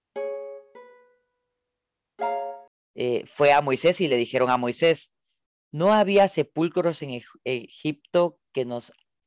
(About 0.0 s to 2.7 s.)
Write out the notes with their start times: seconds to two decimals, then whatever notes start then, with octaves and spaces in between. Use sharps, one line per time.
0.16 G#4 C#5
0.75 B4
2.19 G#4 C#5 F5 A#5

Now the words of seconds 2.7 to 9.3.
eh, fue a Moisés y le dijeron a Moisés, ¿no había sepulcros en Egipto que nos,